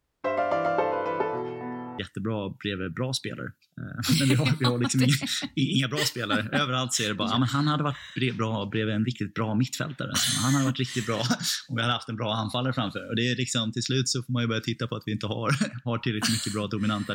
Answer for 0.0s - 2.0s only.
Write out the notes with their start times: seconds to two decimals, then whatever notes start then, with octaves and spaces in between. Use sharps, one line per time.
0.24 G2 C5 E5
0.37 D5 F5
0.51 E3 D5 F5
0.65 D5 F5
0.78 G2 A4 C5
0.92 B4
1.05 E3 B4
1.20 A4
1.33 B2
1.61 B3